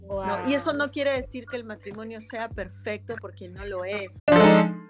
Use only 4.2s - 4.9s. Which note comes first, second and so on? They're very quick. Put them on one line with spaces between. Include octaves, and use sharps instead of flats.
D4 F3 A4 G#3 D#4